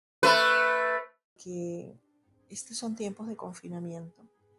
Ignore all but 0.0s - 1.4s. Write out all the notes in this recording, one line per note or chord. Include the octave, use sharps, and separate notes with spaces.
A3 B4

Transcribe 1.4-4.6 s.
que estos son tiempos de confinamiento